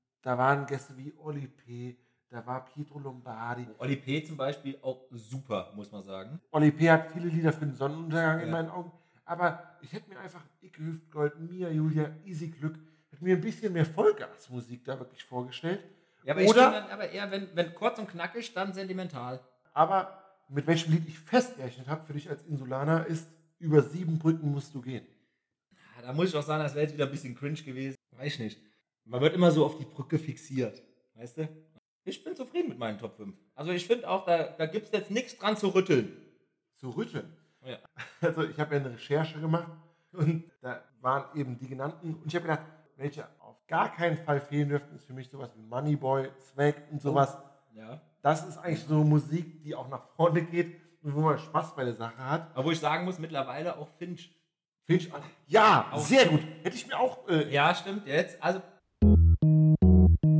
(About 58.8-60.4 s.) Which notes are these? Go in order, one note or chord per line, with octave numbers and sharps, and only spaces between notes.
E2 G#3
D#3
E2 F#3
D#3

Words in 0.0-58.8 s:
da waren Gäste wie Oli P., da war Pietro Lombardi. Oli P. zum Beispiel auch super, muss man sagen. Oli P. hat viele Lieder für den Sonnenuntergang in Ja. meinen Augen. Aber ich hätte mir einfach Icke Hüftgold, Mia Julia, Easy Glück, hätte mir ein bisschen mehr Vollgasmusik da wirklich vorgestellt. Ja, aber Oder- dann aber eher, wenn, wenn kurz und knackig, dann sentimental. Aber mit welchem Lied ich festgerechnet habe für dich als Insulaner ist, über sieben Brücken musst du gehen. Ja, da muss ich auch sagen, das wäre jetzt wieder ein bisschen cringe gewesen. Weiß ich nicht. Man wird immer so auf die Brücke fixiert. Weißt du? Ich bin zufrieden mit meinen Top 5. Also ich finde auch, da, da gibt es jetzt nichts dran zu rütteln. Zu rütteln. Ja. Also ich habe ja eine Recherche gemacht und da waren eben die genannten und ich habe gedacht, welche auf gar keinen Fall fehlen dürften, ist für mich sowas wie Moneyboy, Swag und sowas. ja. Das ist eigentlich so Musik, die auch nach vorne geht und wo man Spaß bei der Sache hat. Aber wo ich sagen muss, mittlerweile auch Finch. Finch, ja, Auch sehr gut. Hätte ich mir auch, äh, Ja, stimmt. Jetzt, also